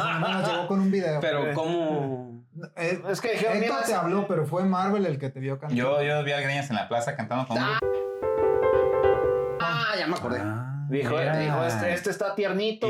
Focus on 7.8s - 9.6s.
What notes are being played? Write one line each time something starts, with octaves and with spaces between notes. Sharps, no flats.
G4 B4
A4 C5
A4
G4 B4
B4
A4 C5
G4 B4
G4 B4
A4 C5
G4 B4
G4 B4
G4 B4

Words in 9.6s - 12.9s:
Ah, ya me acordé. Ah, dijo, mira. dijo este, este está tiernito.